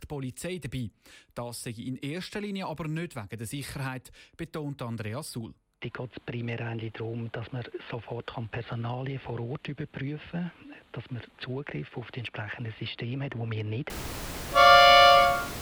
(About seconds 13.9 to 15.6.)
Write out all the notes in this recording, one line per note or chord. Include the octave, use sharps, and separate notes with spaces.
C#5 D5 F5